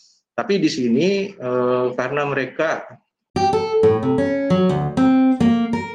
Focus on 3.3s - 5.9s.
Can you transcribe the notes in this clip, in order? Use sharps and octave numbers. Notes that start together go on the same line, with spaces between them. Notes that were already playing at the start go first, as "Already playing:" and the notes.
G4
A4
A2
C3
C#4
F#3
D2
C4
A#3
A#4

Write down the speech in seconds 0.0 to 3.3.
Tapi di sini uh, karena mereka